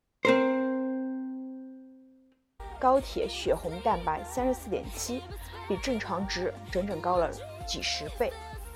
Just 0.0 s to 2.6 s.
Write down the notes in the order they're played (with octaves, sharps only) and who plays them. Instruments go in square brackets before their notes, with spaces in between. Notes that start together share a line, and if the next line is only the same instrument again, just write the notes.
[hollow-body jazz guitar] C4 A#4 C5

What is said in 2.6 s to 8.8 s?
高铁血红蛋白三十四点七，比正常值整整高了几十倍。